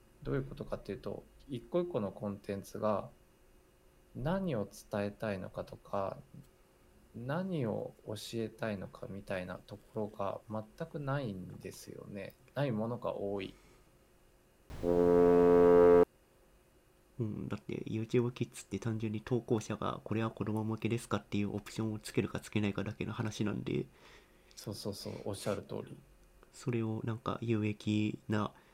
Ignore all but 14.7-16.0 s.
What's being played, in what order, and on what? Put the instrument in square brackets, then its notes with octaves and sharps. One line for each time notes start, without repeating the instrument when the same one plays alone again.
[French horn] F2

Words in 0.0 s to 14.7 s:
どういうことかっていうと一個一個のコンテンツが何を伝えたいのかとか何を教えたいのかみたいなところが全くないんですよね。ないものが多い。